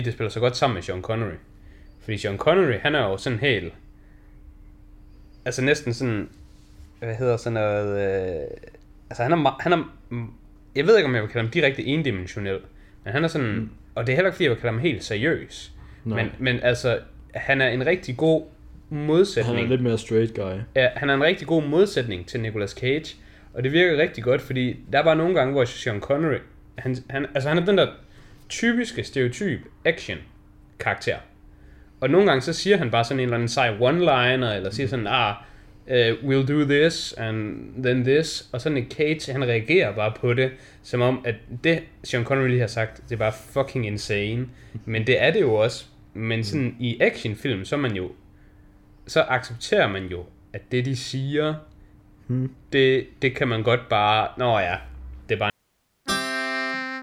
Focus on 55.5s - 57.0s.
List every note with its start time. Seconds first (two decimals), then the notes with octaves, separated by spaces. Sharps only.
56.08 C4 G4 E5